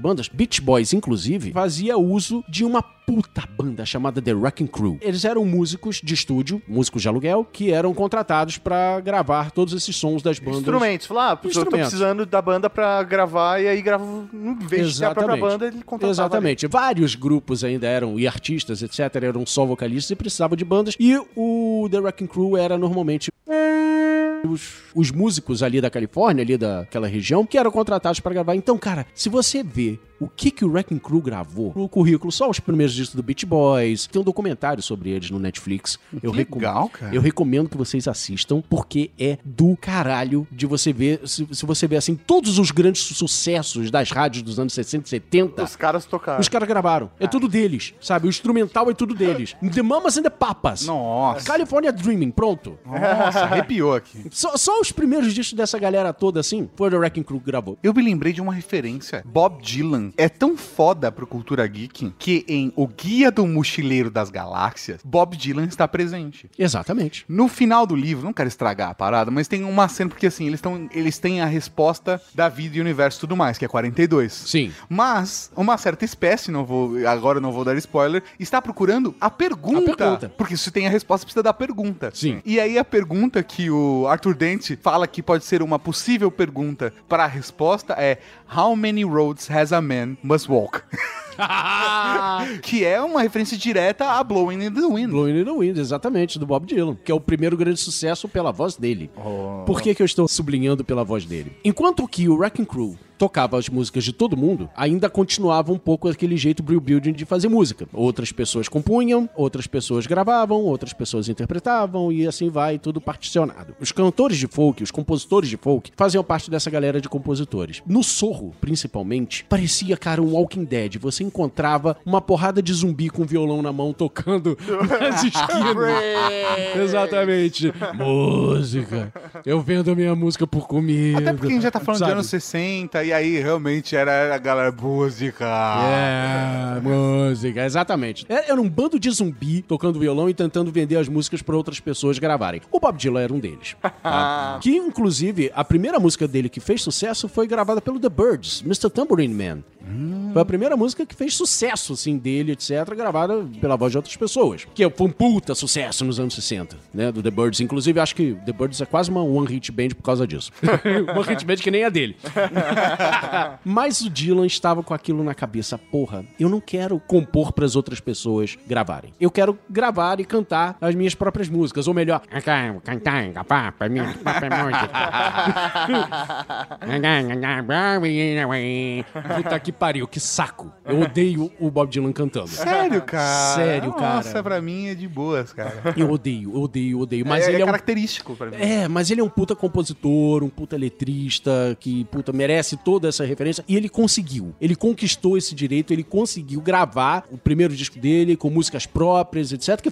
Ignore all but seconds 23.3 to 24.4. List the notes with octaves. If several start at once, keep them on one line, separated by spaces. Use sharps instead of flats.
D#4